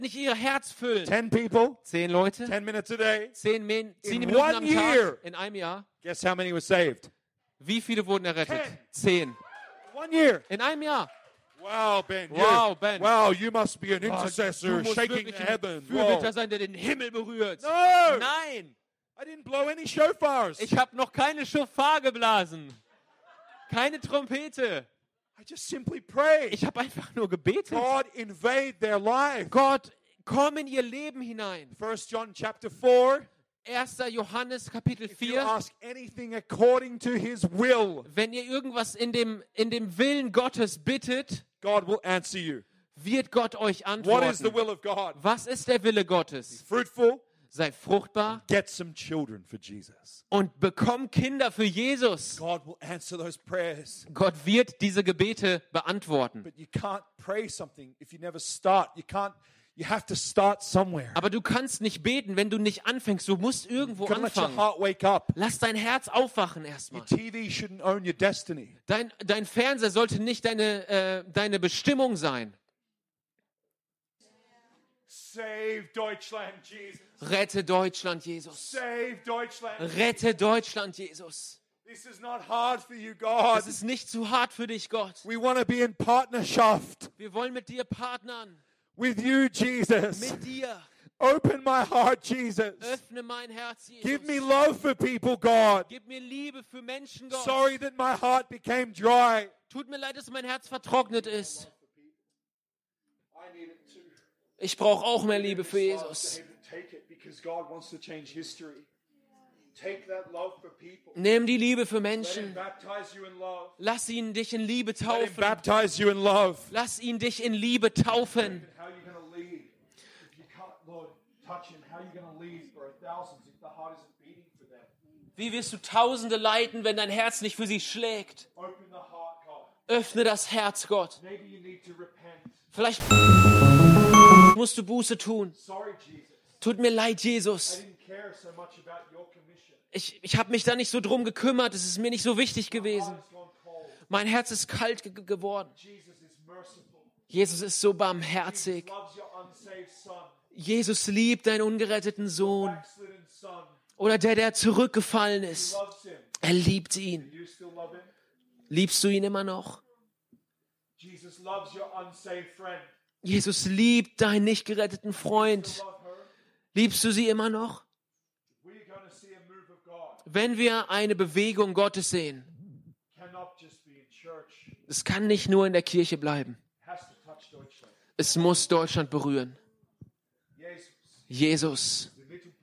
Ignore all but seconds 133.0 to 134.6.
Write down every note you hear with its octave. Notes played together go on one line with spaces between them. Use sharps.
G#2 E6 E7
F#2
G#2
C#3
E3
G#3
G#3 C#6 C#7
F#3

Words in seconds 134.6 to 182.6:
musst du Buße tun. Tut mir leid, Jesus. Ich, ich habe mich da nicht so drum gekümmert. Es ist mir nicht so wichtig gewesen. Mein Herz ist kalt ge geworden. Jesus ist so barmherzig. Jesus liebt deinen ungeretteten Sohn. Oder der, der zurückgefallen ist. Er liebt ihn. Liebst du ihn immer noch? Jesus loves your unsaved friend. Jesus liebt deinen nicht geretteten Freund. Liebst du sie immer noch? Wenn wir eine Bewegung Gottes sehen, es kann nicht nur in der Kirche bleiben. Es muss Deutschland berühren. Jesus,